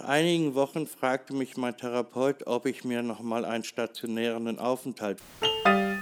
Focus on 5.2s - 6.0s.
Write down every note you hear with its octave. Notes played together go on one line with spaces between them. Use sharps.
A4 F7 G7
G3 F5 D#6 A6 D#7